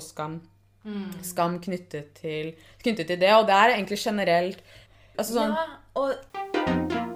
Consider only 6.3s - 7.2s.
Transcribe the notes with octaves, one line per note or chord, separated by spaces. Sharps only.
G4
D#4 F4 G4 B4 C5
F2 F3 B3 C4 D#4 A#5
A#3 E4 F4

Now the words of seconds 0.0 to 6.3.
skam. Skam knyttet til, knyttet til det. Og det er egentlig generelt Altså sånn Ja, og,